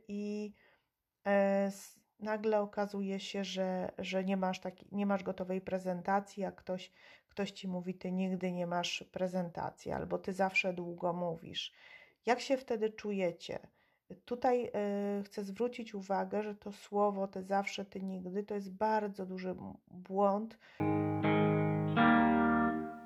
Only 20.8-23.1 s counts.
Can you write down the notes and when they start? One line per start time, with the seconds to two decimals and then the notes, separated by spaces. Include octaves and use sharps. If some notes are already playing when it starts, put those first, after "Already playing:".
Already playing: G#2 D#3 G#3
21.24 G#2 D#3 G#3
21.97 D#2 D#3 G3 A#3